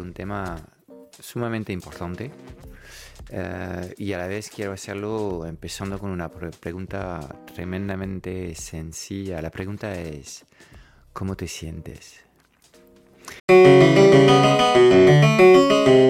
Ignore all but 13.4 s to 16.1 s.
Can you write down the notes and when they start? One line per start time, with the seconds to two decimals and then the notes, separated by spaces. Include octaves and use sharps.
13.49 F#3
13.65 C#3
13.81 E3
13.96 G3
14.12 C#3
14.28 B3
14.44 G#3
14.59 B3
14.75 B2
14.91 F#2
15.07 D3
15.23 A3
15.39 F#3
15.55 C#4
15.70 G#3
15.86 C3